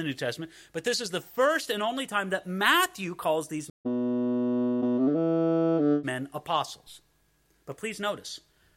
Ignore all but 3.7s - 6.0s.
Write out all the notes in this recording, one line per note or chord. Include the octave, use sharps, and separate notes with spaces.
B2
B2
C3
D3
E3
D3